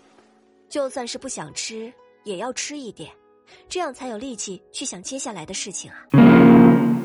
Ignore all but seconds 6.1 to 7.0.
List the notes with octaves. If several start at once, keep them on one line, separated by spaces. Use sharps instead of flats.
C#3 F3 F#3 A#3